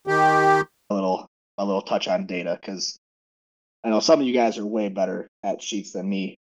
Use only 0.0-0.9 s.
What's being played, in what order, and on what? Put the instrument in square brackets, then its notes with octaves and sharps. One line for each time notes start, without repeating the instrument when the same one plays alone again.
[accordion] D#3 G4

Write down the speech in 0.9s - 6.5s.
little my little touch on data because I know some of you guys are way better at sheets than me,